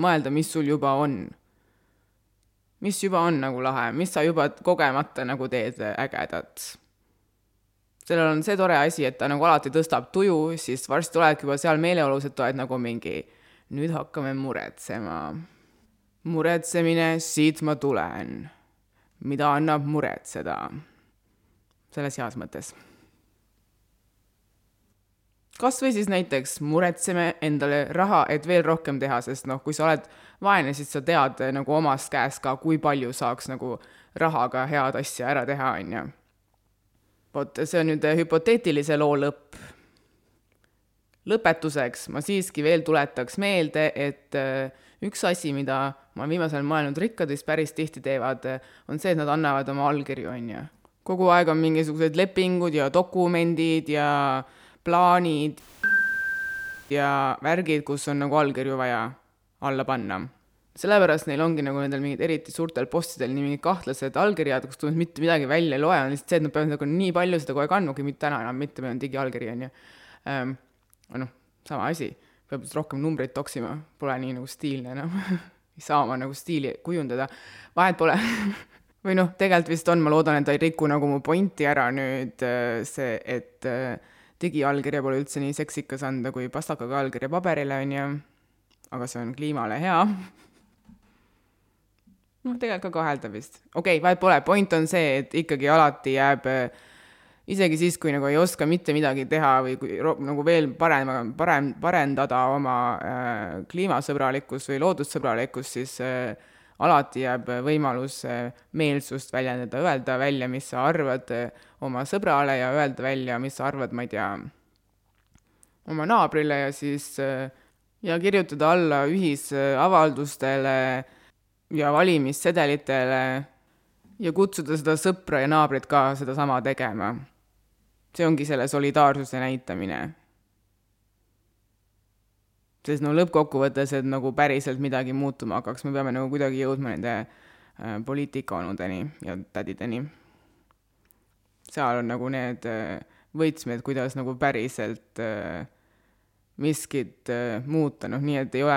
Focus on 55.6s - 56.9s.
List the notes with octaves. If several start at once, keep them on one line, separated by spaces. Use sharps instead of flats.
G6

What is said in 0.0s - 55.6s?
mõelda, mis sul juba on. mis juba on nagu lahe, mis sa juba kogemata nagu teed ägedat sellel on see tore asi, et ta nagu alati tõstab tuju, siis varsti oledki juba seal meeleolus, et oled nagu mingi, nüüd hakkame muretsema. muretsemine, siit ma tulen. Mida annab muretseda? selles heas mõttes. kas või siis näiteks muretseme endale raha, et veel rohkem teha, sest noh, kui sa oled vaene, siis sa tead eh, nagu omast käest ka, kui palju saaks nagu rahaga head asja ära teha, on ju. vot see on nüüd hüpoteetilise loo lõpp. lõpetuseks ma siiski veel tuletaks meelde, et äh, üks asi, mida ma viimasel ajal mõelnud, rikkad vist päris tihti teevad, on see, et nad annavad oma allkirju, on ju. kogu aeg on mingisugused lepingud ja dokumendid ja plaanid